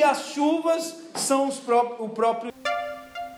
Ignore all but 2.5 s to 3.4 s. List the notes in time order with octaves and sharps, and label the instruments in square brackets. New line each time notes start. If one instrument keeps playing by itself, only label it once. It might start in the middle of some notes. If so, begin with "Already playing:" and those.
Already playing: [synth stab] C4
D5 F5
F5